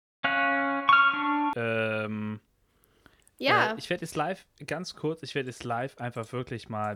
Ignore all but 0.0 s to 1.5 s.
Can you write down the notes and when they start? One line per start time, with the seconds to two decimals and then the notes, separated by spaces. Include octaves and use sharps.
0.24 C#4 F5 F#6
0.89 C#6 F6
1.13 D4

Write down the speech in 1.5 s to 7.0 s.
Ähm, Ja, Äh, ich werde jetzt live, ganz kurz, ich werde jetzt live einfach wirklich mal